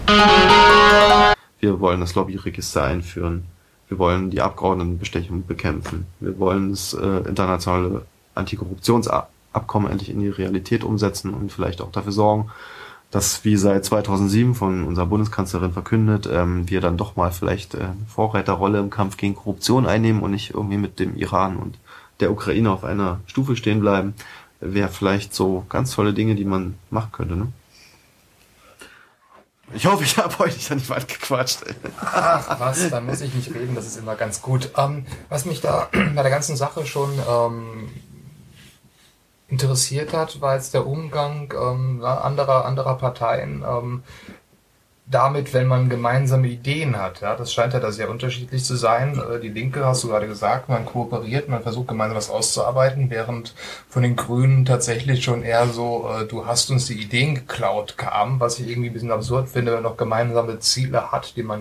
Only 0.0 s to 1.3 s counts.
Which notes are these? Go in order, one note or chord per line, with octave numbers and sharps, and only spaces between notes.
G#3
G#4
F#3
G#3 A#4
C#5
D#5
D#5
F#5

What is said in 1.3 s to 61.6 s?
Wir wollen das Lobbyregister einführen. Wir wollen die Abgeordnetenbestechung bekämpfen. Wir wollen das äh, internationale Antikorruptionsabkommen endlich in die Realität umsetzen und vielleicht auch dafür sorgen, dass, wie seit 2007 von unserer Bundeskanzlerin verkündet, ähm, wir dann doch mal vielleicht äh, eine Vorreiterrolle im Kampf gegen Korruption einnehmen und nicht irgendwie mit dem Iran und der Ukraine auf einer Stufe stehen bleiben, wäre vielleicht so ganz tolle Dinge, die man machen könnte. Ne? Ich hoffe, ich habe euch nicht weit gequatscht. Ach was, da muss ich nicht reden, das ist immer ganz gut. Ähm, was mich da bei der ganzen Sache schon ähm, interessiert hat, war jetzt der Umgang ähm, anderer, anderer Parteien ähm, damit, wenn man gemeinsame Ideen hat. Ja, das scheint ja da sehr unterschiedlich zu sein. Äh, die Linke, hast du gerade gesagt, man kooperiert, man versucht gemeinsam was auszuarbeiten, während von den Grünen tatsächlich schon eher so, äh, du hast uns die Ideen geklaut kam, was ich irgendwie ein bisschen absurd finde, wenn man noch gemeinsame Ziele hat, die man